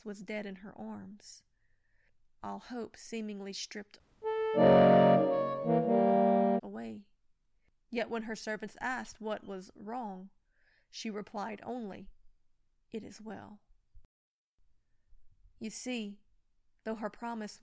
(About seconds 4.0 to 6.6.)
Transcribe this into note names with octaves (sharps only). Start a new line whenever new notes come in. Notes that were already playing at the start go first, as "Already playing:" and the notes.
A4
C#3 F#3 A#3 D#4 D5
C#5
E3 A#3
G3 A#3